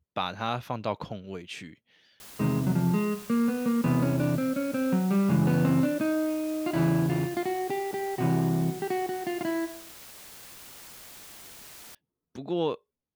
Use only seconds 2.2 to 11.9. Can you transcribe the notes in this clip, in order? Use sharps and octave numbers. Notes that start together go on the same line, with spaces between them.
E2 C3 D#3 G#3
F#3
F3
G#3
A#3
B3
A#3
E2 C3 E3 B3
C#4
D4
C4
C#4
C4
F#3
G3
F#2 C#3 E3 G#3
B3
C4
D4
D#4
F4
E2 C#3 E3 E4
F4
F4
F#4
G4
G4
C2 C3 E3 F#4
G4
F#4
F#4
F4
F4
E4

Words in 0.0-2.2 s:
把它放到空位去。